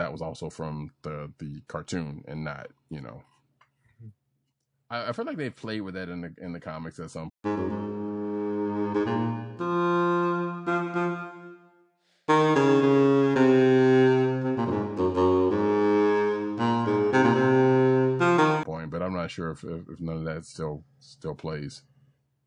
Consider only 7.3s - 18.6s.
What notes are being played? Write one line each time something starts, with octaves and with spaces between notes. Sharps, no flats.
G#2
F#2
G#2
G#2
A#2
F3
F3
F3
D#3
C#3
C#3
C3
C3
A#2
F#2
G#2
F#2
F#2
G#2
A#2
G#2
C3
A#2
C3
F3
D#3